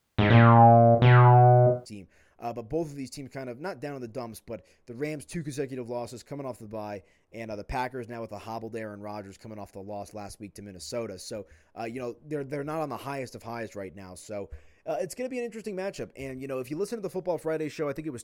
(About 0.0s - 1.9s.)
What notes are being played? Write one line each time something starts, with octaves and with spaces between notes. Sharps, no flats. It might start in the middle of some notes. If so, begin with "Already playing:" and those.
G#2
A#2
B2